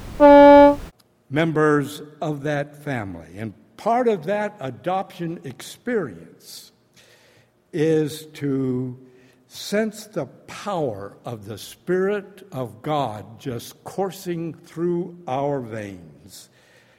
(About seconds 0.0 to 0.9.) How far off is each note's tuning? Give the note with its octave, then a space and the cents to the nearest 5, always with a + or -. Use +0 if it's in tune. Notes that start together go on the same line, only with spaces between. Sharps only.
D4 -45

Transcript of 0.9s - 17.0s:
members of that family, and part of that adoption experience is to sense the power of the Spirit of God just coursing through our veins